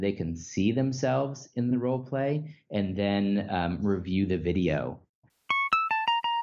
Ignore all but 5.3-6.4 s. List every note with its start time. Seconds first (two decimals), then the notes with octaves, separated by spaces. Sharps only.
5.50 C#6
5.73 E6
5.91 A5
6.08 A#5
6.24 A#5